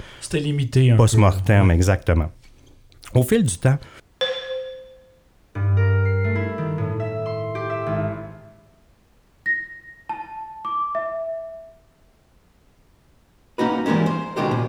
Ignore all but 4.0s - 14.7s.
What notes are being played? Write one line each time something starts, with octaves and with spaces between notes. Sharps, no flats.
C5
G2
A#4
C7
A3
E4
D#3
A2
E5
C6
G4
E5
G#1
A#6
A5
D6
E5
A#3 C#4 D#4 F#4 B4
E3 G3 G#3 A#3 C#4
C5
C#2 B2 D#3 G#3 G4 C5
A#2